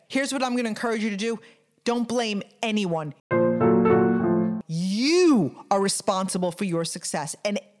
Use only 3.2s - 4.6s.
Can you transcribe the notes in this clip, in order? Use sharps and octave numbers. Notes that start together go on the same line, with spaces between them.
A#2 F3 C5
A#2 F#3 A4
A4
A#2 F#3 F#4
A2 F3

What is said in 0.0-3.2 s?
Here's what I'm going to encourage you to do. Don't blame anyone.